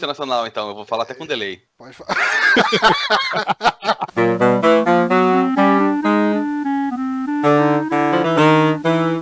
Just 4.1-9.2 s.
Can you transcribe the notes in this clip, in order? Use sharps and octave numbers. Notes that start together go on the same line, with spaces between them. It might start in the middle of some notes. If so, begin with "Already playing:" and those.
A#2 F#3
B2 G3
E3 A3
F3 A#3
F#3 B3
C4
G3 C#4
D4
G#3 D#4
D4
C#4
B3
C4
D4
D3
D#4
D3 E4
F3
E3 D#4
D#3 D4
E3 D#4